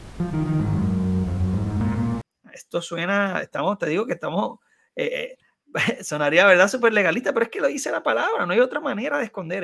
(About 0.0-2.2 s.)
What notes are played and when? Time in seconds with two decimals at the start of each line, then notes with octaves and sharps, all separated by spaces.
0.20 F3
0.33 D#3
0.46 D#3
0.60 G#2
0.73 F#2
1.27 F2
1.40 F#2
1.53 G#2
1.67 G#2
1.80 A#2
1.98 A#2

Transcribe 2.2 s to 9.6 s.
Esto suena, estamos, te digo que estamos... Eh, eh, sonaría, ¿verdad? Súper legalista, pero es que lo dice la palabra, no hay otra manera de esconder